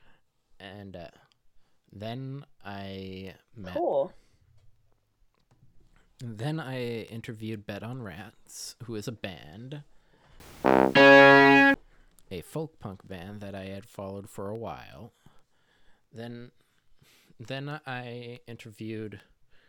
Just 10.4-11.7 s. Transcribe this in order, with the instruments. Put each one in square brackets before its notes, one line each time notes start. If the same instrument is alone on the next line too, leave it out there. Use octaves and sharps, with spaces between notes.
[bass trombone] C2
[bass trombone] C#3 [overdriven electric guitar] C#4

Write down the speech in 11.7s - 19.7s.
a folk punk band that I had followed for a while. Then, then I interviewed.